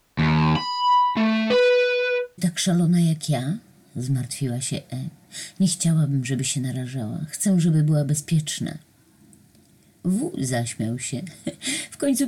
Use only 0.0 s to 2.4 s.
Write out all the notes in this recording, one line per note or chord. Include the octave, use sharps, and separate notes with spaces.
D#2
B5
A3
B4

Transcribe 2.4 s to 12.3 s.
tak szalona jak ja? Zmartwiła się E. Nie chciałabym, żeby się narażała. Chcę, żeby była bezpieczna. W zaśmiał się. W końcu